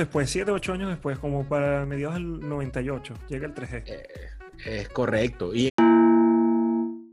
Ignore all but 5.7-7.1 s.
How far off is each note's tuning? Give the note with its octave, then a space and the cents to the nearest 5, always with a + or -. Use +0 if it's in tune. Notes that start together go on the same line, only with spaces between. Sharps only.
A#3 +0 E4 +30 G#5 +0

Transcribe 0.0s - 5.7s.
después, 7, 8 años después, como para mediados del 98, llega el 3G. Eh, es correcto. Y